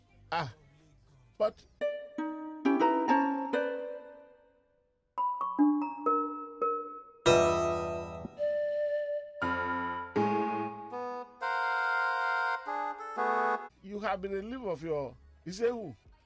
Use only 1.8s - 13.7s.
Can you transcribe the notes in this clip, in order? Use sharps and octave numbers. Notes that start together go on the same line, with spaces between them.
D5
D#4
C#4 E4 G4
D#4 E4 B4 A#5
C#4 C5 A5 A#5
B4 C5 D5
B5
C#6
D4
A#5
A#4
A#4
E2 G2 G3 F4 B4 D#5 E5 D#6
D5
F2 B5 F6
A2 G#3 G#5
B3
A#4 C5 F5 F#5
D4 G#4
A4
A3 B3 F#4 G#4